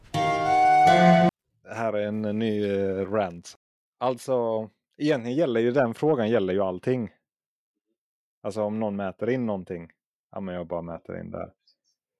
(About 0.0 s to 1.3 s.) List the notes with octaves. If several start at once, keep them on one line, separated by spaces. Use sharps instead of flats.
D#3 G4 F5
F#5
F3 D5 E5 F5